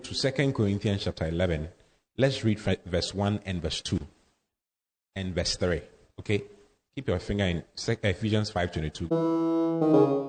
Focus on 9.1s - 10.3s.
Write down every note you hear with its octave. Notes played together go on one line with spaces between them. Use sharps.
E3
D#3
C#3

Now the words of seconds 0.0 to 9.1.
to 2 Corinthians chapter 11. Let's read verse 1 and verse 2 and verse 3. Okay? Keep your finger in Ephesians 5.22.